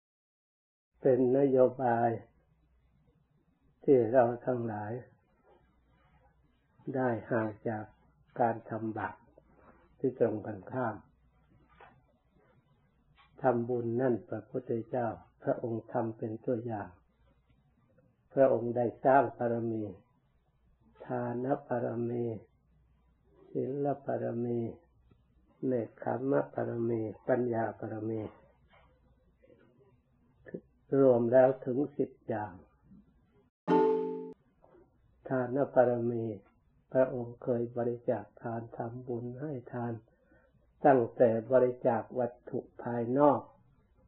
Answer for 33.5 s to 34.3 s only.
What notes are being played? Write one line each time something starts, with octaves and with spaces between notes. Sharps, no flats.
F3 C4 D#4 G4 A4 A5